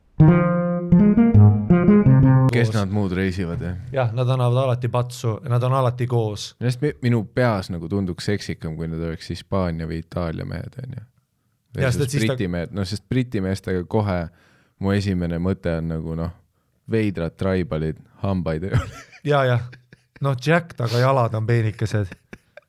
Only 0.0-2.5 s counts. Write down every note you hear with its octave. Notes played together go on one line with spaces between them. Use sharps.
D#3
F3
F3
G#3
A#3
G#2
F3
G#3
C3
C3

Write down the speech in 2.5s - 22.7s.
kes koos, nad muud reisivad jah. jah, nad annavad alati patsu, nad on alati koos. Sest mi- minu peas nagu tunduks seksikam, kui need oleks Hispaania või Itaalia mehed. Ja, sest et siis ta- Briti mehed, no sest Briti meestega kohe mu esimene mõte on nagu noh, veidrad tribalid, hambaid ei ole, ja, jah, noh, Jack taga jalad on peenikesed,